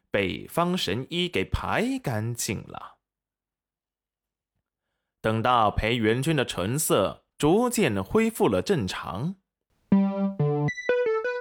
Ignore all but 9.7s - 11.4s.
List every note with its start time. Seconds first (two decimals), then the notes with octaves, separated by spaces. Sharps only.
9.92 G3
10.39 D3
10.68 B6
10.89 B4
11.06 A4
11.24 B4